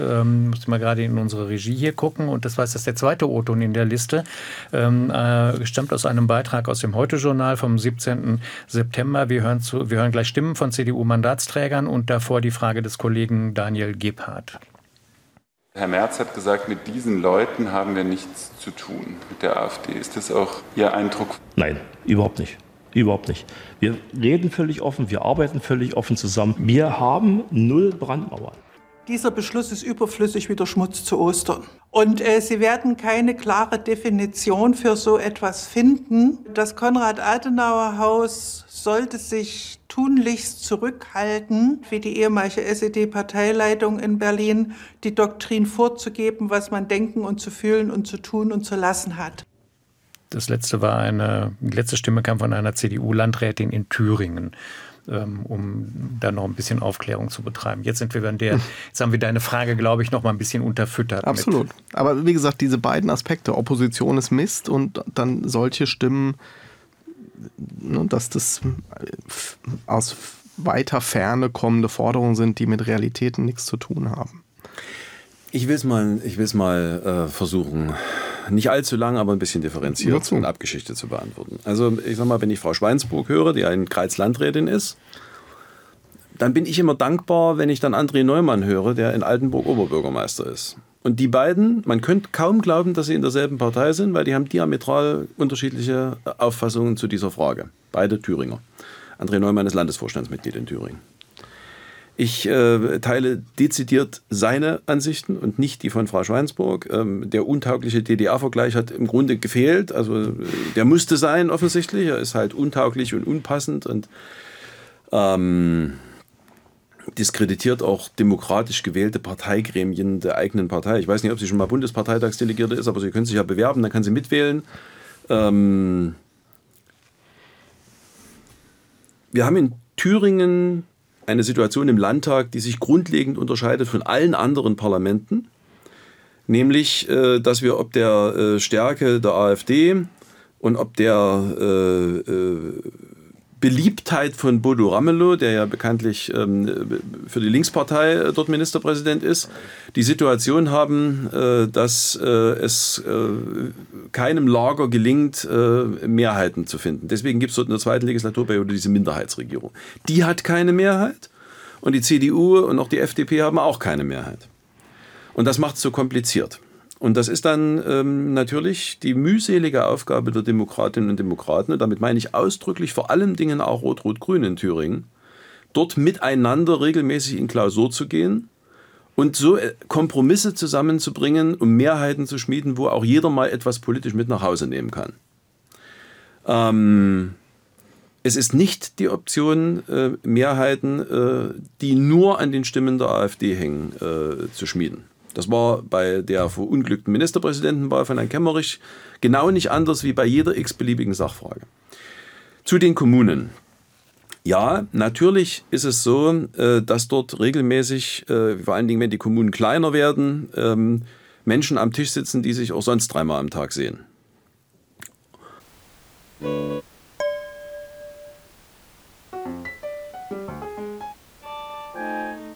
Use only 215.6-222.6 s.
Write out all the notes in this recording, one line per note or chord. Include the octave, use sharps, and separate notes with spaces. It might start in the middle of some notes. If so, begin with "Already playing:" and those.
D2 B4 C#5
D5
F#4
F2
B6
D5
F#5
G3
D2
G#4
G#3
G#5
D5 A5
F3 A3 D#4 G5 G#5